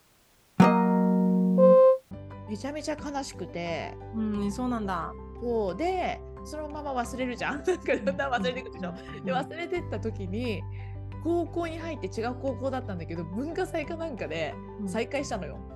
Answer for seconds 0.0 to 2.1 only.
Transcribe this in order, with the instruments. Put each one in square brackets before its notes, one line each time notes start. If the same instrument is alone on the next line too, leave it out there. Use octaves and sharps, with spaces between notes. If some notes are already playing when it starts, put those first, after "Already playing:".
[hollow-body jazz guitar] F#3 A#3 D#5
[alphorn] C5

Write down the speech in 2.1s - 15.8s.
めちゃめちゃ悲しくてうん、うん、そうなんだそうでそのまま忘れるじゃん なんかだんだん忘れていくでしょ。で忘れてった時に高校に入って違う高校だったんだけど文化祭かなんかでうん再会したのよ。